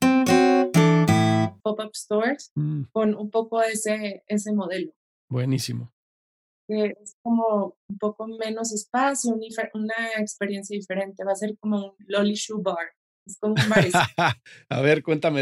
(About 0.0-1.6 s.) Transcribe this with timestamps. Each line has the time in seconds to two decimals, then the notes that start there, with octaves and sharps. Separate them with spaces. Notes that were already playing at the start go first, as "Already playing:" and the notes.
0.02 C4
0.26 C4 F#4 C#5
0.74 E3 D4 A4
1.08 A2 E4